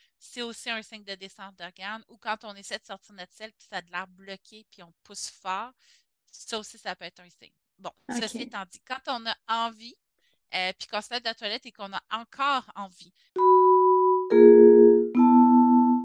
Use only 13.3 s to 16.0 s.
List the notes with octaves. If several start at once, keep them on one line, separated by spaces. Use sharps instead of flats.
F#4 B5
A#3 F4 G#4 A#4
B3 E4 A5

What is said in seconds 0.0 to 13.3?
c'est aussi un signe de descente d'organes. Ou quand on essaie de sortir notre selle, puis ça a de l'air bloqué, puis on pousse fort, ça aussi, ça peut être un signe. Bon, ceci étant dit, quand on a envie, euh, puis qu'on se lève de la toilette et qu'on a encore envie,